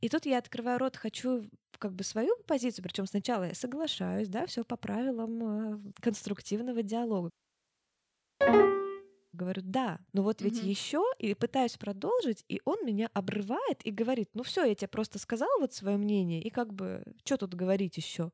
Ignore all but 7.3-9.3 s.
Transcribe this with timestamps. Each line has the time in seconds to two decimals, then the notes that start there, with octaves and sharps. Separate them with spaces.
8.41 C#5
8.47 A#3
8.53 G#4
8.59 G4